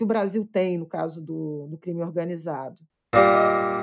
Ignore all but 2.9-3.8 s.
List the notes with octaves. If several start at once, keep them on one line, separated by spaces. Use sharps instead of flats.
A#2 G3 A#3 D5
D#5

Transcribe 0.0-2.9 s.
o Brasil tem, no caso do, do crime organizado.